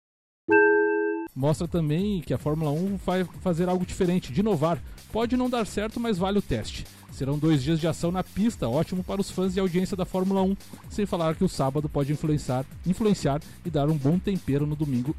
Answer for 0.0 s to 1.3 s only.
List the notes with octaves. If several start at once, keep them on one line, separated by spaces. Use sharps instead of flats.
E4 G#4 A5 G6 E7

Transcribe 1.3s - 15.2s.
Mostra também que a Fórmula 1 vai fazer algo diferente, de inovar. Pode não dar certo, mas vale o teste. Serão dois dias de ação na pista, ótimo para os fãs e audiência da Fórmula 1, sem falar que o sábado pode influenciar, influenciar e dar um bom tempero no domingo